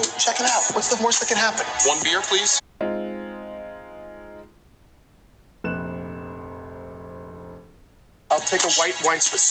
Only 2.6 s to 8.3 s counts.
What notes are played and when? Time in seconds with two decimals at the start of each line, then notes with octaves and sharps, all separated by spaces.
2.81 G#3 C4 D#4 F4
5.64 F1 A#1 F#6 E7